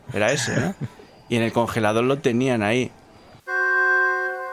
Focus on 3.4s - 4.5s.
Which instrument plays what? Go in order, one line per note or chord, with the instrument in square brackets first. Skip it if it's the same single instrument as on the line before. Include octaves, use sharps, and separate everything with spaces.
[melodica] F#4 C5